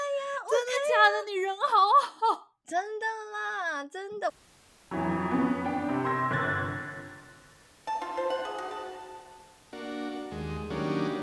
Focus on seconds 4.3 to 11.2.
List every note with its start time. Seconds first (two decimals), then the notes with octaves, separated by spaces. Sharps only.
4.91 F2 E3 F#3
5.31 B3 C#4
5.65 D4 G5
5.89 C3
6.05 C6 E6 G#6 A#6
6.31 G1 F#6 G#6 A6
7.87 A5
8.02 F4
8.17 C5
8.30 F#5
8.45 G#4
8.58 F#4
8.71 A5
9.73 A#3 D4 F#4
10.31 D#2 G#3
10.70 D#3 F#3 G3 A#3 C#4 D4